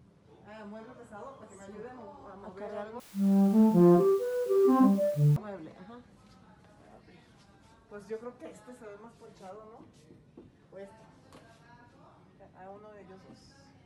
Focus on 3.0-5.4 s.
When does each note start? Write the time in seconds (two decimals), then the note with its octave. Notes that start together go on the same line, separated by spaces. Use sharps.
3.14 G3
3.52 A3
3.73 F3
3.98 G4
4.19 B4
4.48 G4
4.67 C4
4.82 G3
4.97 D5
5.15 D3